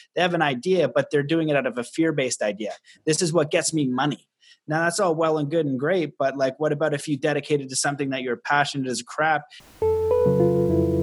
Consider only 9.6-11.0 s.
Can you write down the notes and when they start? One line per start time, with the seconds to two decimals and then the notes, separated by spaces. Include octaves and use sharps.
9.82 F2 A4
10.11 B4
10.26 C#3 F#3
10.40 F4
10.69 F2 E4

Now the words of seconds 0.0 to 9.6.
They have an idea, but they're doing it out of a fear based idea. This is what gets me money Now that's all well and good and great, but like, what about if you dedicated to something that you're passionate as crap